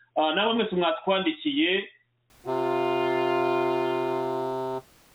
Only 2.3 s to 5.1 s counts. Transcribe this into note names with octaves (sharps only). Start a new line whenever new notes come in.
C3 F4